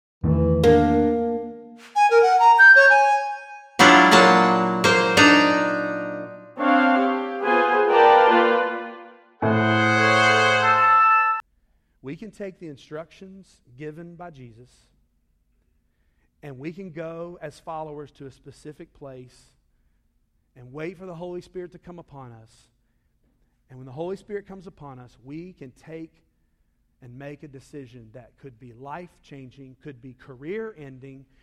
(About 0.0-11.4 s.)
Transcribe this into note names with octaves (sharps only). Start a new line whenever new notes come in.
E2 D#3 E3 A3
A#3 D4
G#5
A#4
F#5
A#5
G6
C#5
G#5
F#3 G3 D4 E4 F4
A#2 F#3 A#3 A5
A#3 C5
D4 D#4 A#5
C4 D4 C#5 F5
G4
B3 F4 G#4 B4 C5 G#5
A#4 B4 D5 F5 G5 A5
A#3 F4 B4 D5
A2 G#4 C5 F#5
A4 C#5
A5 E6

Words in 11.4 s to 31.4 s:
We can take the instructions given by Jesus and we can go as followers to a specific place and wait for the Holy Spirit to come upon us. And when the Holy Spirit comes upon us, we can take and make a decision that could be life changing, could be career ending.